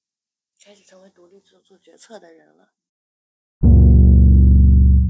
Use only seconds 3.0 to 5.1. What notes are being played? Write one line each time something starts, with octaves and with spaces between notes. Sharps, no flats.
C#2 F#2 A#2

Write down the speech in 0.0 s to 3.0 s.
开始成为独立做做决策的人了。